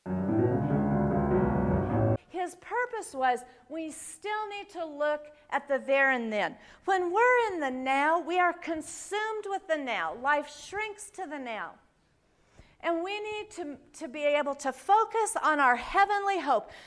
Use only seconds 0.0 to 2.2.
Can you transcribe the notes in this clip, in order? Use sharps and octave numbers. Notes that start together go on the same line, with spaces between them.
F#2
G2
A2
B2
C#2 C#3
D3
C#2 C#3
D2 D3
C#2 C#3
B1 B2
F#2
F#2
G1 G2
A1 A2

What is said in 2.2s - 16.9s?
His purpose was we still need to look at the there and then. When we're in the now, we are consumed with the now. Life shrinks to the now. And we need to, to be able to focus on our heavenly hope.